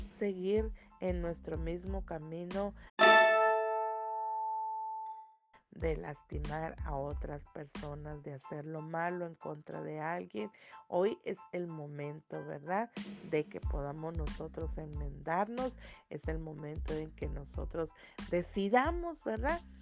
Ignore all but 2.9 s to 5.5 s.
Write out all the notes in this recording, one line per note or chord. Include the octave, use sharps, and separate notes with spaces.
A4 E5 A5